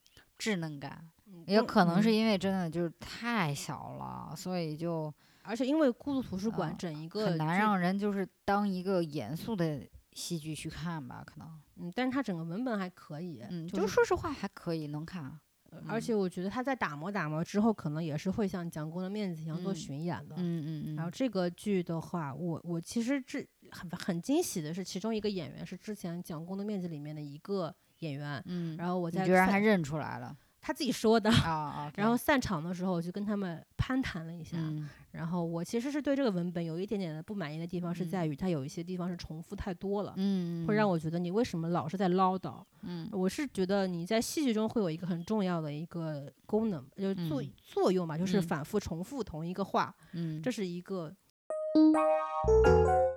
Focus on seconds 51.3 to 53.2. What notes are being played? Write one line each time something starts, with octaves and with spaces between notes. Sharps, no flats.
D#5
D#4
D#5 G5 A#5 C#6 D#6
B1 A4
E2 F#4 A4 B4 G#5 F6
C5 F#5